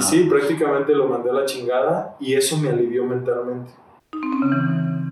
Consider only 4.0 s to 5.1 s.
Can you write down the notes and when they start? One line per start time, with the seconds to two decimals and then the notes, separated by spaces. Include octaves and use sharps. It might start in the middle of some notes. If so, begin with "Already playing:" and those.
4.13 D#4
4.23 C4
4.32 C#4
4.42 C#3
4.52 E3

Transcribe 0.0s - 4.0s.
sí, prácticamente lo mandé a la chingada y eso me alivió mentalmente.